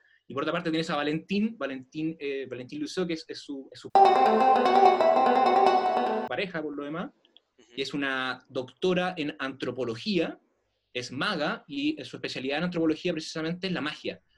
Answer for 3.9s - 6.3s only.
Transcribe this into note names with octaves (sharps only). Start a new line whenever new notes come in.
G4
F#4
C4
A3
C4
B3
F#4
G4
F#4
E4
C4
B3
C4
F#4
G4
F#4
E4
B3
A3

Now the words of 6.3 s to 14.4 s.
pareja por lo demás, y es una doctora en antropología, es maga, y su especialidad en antropología precisamente es la magia